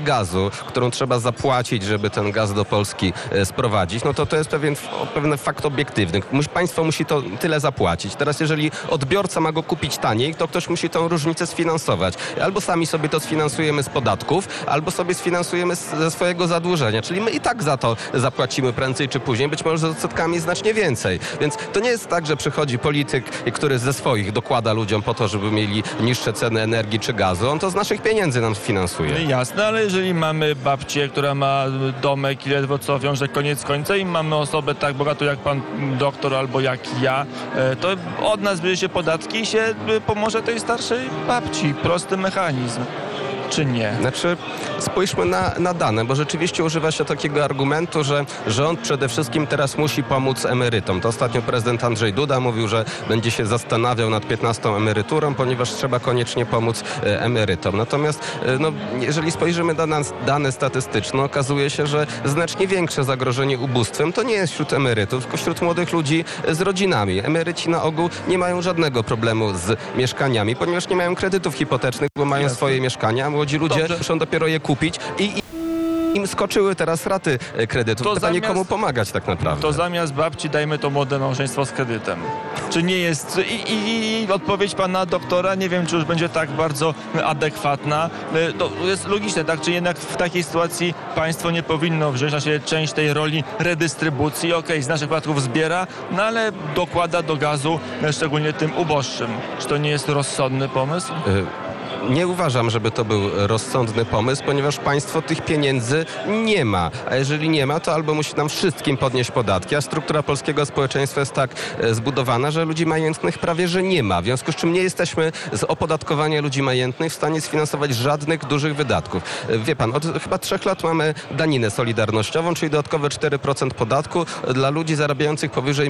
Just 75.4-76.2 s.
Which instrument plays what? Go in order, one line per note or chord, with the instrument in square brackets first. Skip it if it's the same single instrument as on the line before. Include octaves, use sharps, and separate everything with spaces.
[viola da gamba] E4